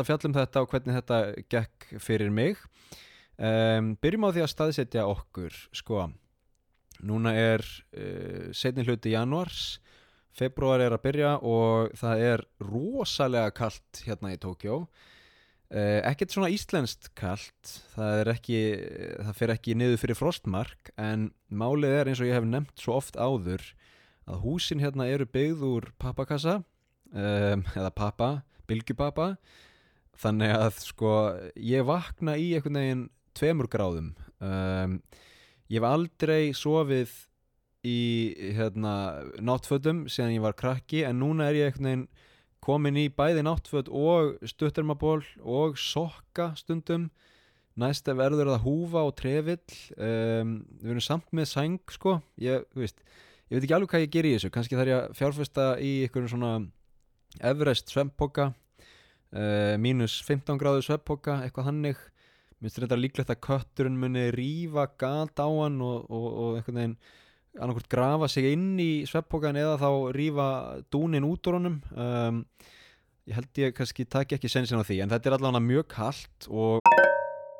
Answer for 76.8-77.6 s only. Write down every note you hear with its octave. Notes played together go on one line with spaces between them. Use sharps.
A#5
D#5
C#5
D5